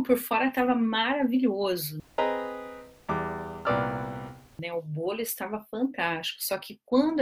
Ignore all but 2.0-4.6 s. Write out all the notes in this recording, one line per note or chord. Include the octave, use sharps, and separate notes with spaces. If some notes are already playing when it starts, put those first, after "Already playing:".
C4 G#4 B4 D#5 A#5
E2 G3 D6
C2 A#2 B3 D5 E6 F6